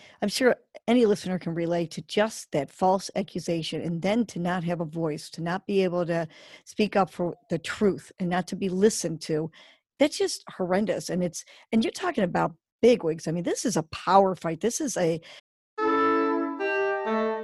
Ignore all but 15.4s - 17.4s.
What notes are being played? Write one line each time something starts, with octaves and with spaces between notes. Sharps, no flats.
C#4 E4 A4
G4 D#5 A5
A3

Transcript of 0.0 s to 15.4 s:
I'm sure any listener can relate to just that false accusation and then to not have a voice, to not be able to speak up for the truth and not to be listened to. That's just horrendous. And it's, and you're talking about bigwigs. I mean, this is a power fight. This is a